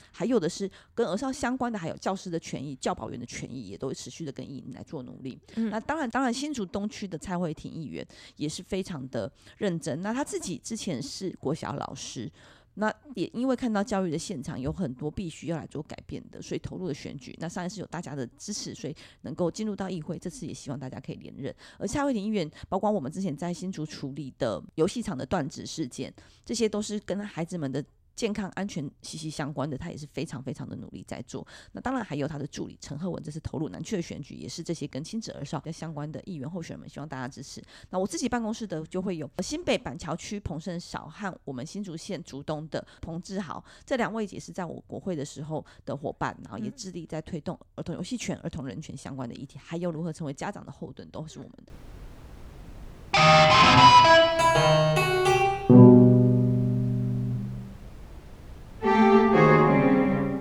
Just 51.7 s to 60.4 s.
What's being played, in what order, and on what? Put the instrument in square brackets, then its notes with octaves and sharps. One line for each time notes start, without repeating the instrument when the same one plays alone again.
[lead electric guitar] G4 D#5
F3 A3
B2 C4
B2 B4
E4
[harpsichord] E4
D#3
F#4
G4
[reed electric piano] B2 G3
[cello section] A3 A#3 G4 A4
D#3 A#3 F#4 G#4 C5 C#5
C#3 G3 C4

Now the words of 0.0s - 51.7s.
还有的是跟儿少相关的，还有教师的权益、教保员的权益，也都持续的跟义颖来做努力。嗯、那当然，当然新竹东区的蔡慧婷议员也是非常的认真。那他自己之前是国小老师。那也因为看到教育的现场有很多必须要来做改变的，所以投入的选举。那上一次有大家的支持，所以能够进入到议会。这次也希望大家可以连任。而蔡慧婷议员，包括我们之前在新竹处理的游戏场的断指事件，这些都是跟孩子们的。健康安全息息相关的，他也是非常非常的努力在做。那当然还有他的助理陈赫文，这次投入南区的选举，也是这些跟亲子儿少相关的议员候选人们，希望大家支持。那我自己办公室的就会有新北板桥区彭胜少和我们新竹县竹东的彭志豪，这两位也是在我国会的时候的伙伴，然后也致力在推动儿童游戏权、儿童人权相关的议题，还有如何成为家长的后盾，都是我们